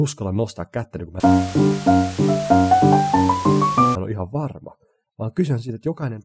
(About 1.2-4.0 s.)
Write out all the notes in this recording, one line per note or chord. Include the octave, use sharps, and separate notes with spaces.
F#2 F5
D3 G3
F#2 F5
D3 G3
E5
F#2 F5
F#5
D3 G3
G5
F#2 A5
B5
D3 G3 C6
C#6
B2 D6